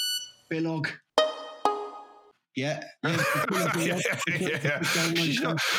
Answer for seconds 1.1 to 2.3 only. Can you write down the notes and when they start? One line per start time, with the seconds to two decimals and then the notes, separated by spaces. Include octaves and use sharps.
1.18 D#5
1.65 G#4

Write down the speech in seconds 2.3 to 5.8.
Yeah. yeah, yeah. She's not